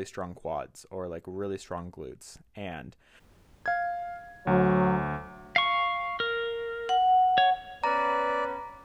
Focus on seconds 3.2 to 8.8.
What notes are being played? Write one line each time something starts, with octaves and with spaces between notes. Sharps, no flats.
F5 G#6
D2 F#3
F5 C#6
A#4
F#5
C#5
B3 C#4 B4 D5 A#5